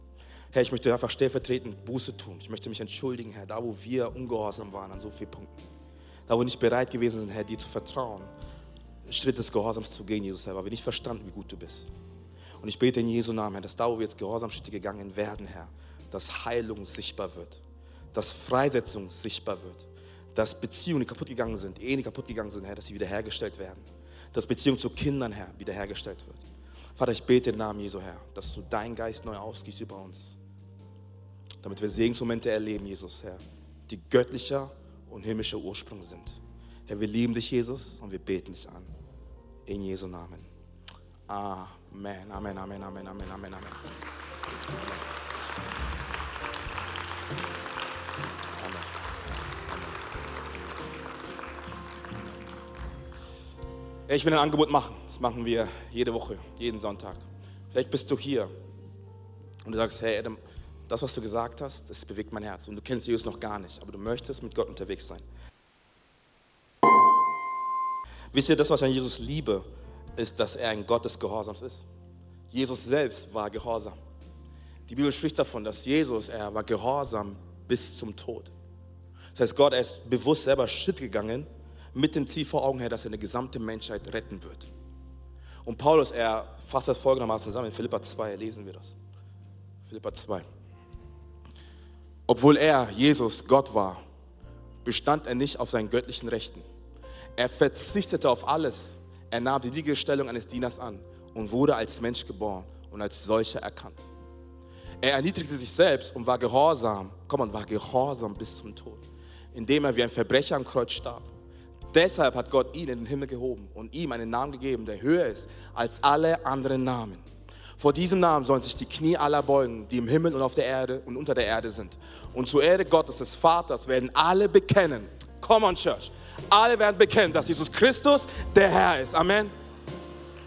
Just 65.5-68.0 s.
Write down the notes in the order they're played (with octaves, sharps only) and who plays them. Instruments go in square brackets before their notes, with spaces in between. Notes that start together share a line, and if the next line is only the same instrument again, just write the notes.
[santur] C6